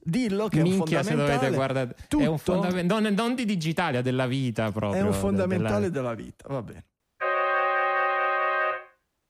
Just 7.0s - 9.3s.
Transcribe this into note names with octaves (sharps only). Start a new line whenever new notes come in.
F#4 C5 C#5 D#5 G5